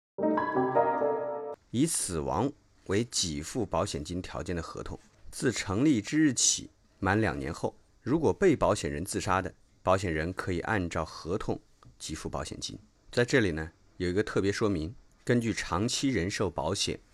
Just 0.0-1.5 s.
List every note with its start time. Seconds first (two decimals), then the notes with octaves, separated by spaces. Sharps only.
0.18 G3 A3 D#4
0.37 B5 G#6
0.55 C3 G4
0.75 A#4 D5 D#5 F5 A#5
1.01 A4 D5